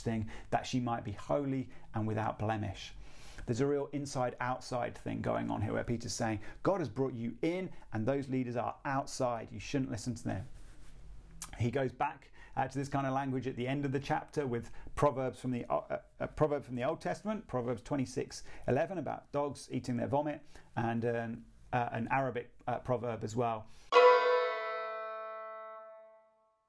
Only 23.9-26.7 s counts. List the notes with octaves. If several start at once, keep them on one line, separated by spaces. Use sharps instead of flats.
A3 B4 F5 C#6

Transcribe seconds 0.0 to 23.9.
thing that she might be holy and without blemish. There's a real inside outside thing going on here where Peter's saying, God has brought you in, and those leaders are outside. You shouldn't listen to them. He goes back uh, to this kind of language at the end of the chapter with proverbs from the uh, uh, proverb from the Old Testament, Proverbs 26:11 about dogs eating their vomit, and an, uh, an Arabic uh, proverb as well.